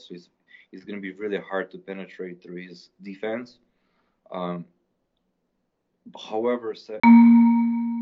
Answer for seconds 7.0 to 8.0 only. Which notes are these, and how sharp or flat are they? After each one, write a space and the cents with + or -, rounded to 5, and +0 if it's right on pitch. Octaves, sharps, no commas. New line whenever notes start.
A#3 +0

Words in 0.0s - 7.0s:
So he's, he's going to be really hard to penetrate through his defense. Um, however,